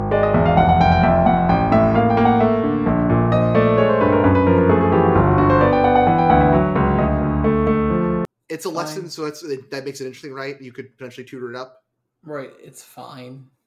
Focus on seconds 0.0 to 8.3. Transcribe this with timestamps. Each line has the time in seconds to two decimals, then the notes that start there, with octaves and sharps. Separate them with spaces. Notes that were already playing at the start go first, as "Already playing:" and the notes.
Already playing: G#1
0.11 G#3 D5
0.23 D#5
0.34 E2 E5
0.45 F5
0.57 F1 F#5
0.69 F#5
0.80 F1 G5
0.92 G5
1.03 F2 E5
1.26 F2 F#5
1.49 A1 G5
1.72 A2 E5
1.94 A#3 F5
2.10 G5
2.17 A#3
2.25 F#5
2.40 A3 E5
2.63 D3
2.86 A#1
3.09 A#2
3.32 F3 D#5
3.55 A3 D5
3.78 G#3 C#5
3.89 C5
4.01 G2 B4
4.12 A#4
4.24 F#2 B4
4.35 B4
4.47 F3 A#4
4.58 A#4
4.69 A3 G#4
4.81 G#4
4.92 E3 G4
5.04 F#4
5.15 G1 F4
5.27 F#4
5.38 D3 F#4
5.50 C5
5.61 B3 D5
5.73 G5
5.84 B3 F#5
5.96 F#5
6.07 E3 F#5
6.18 G5
6.30 D2 F#5
6.41 E5
6.53 F#3
6.76 C#2
6.98 D2 D#5
7.21 D2
7.44 A3
7.67 A3
7.90 F3